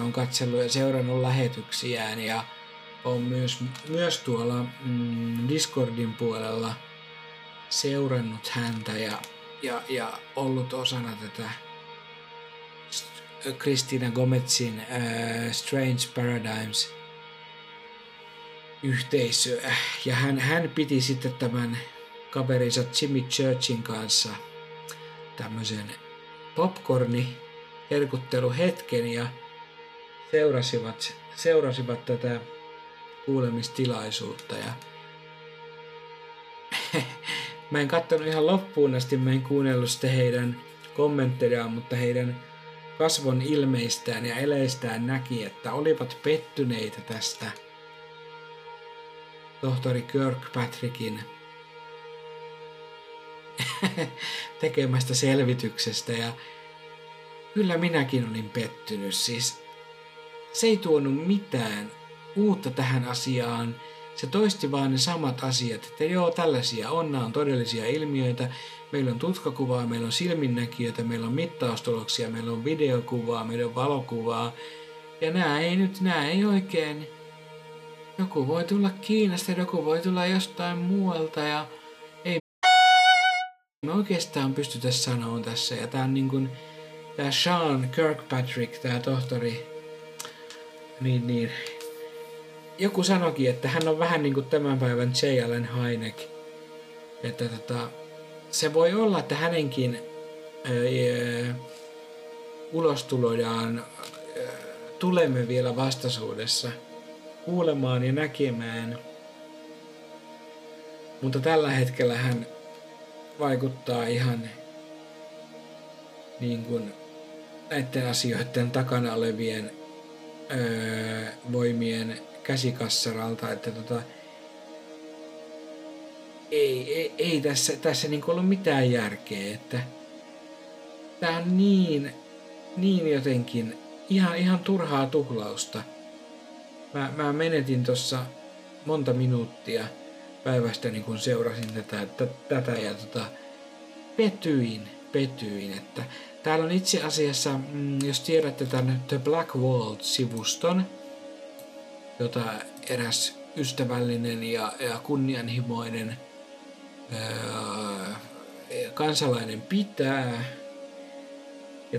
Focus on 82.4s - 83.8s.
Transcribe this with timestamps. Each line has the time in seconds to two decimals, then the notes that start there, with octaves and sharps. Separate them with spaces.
82.63 F#5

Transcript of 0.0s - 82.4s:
on katsellut ja seurannut lähetyksiään ja on myös, myös tuolla mm, Discordin puolella seurannut häntä ja, ja, ja ollut osana tätä Christina Gomezin uh, Strange Paradigms yhteisöä. Ja hän, hän piti sitten tämän kaverinsa Jimmy Churchin kanssa tämmöisen popcorni herkutteluhetken ja seurasivat, seurasivat tätä kuulemistilaisuutta ja mä en katsonut ihan loppuun asti, mä en kuunnellut sitten heidän kommenttejaan, mutta heidän kasvon ilmeistään ja eleistään näki, että olivat pettyneitä tästä– tohtori Kirkpatrickin tekemästä selvityksestä ja kyllä minäkin olin pettynyt. Siis se ei tuonut mitään uutta tähän asiaan. Se toisti vaan ne samat asiat, että joo, tällaisia on, nämä on todellisia ilmiöitä. Meillä on tutkakuvaa, meillä on silminnäkijöitä, meillä on mittaustuloksia, meillä on videokuvaa, meillä on valokuvaa. Ja nämä ei nyt, nämä ei oikein joku voi tulla Kiinasta, joku voi tulla jostain muualta ja ei